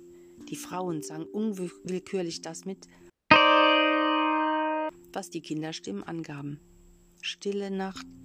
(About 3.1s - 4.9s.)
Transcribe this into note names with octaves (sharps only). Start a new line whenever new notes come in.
D#4 C5 D5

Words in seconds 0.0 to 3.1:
Die Frauen sangen unwillkürlich das mit,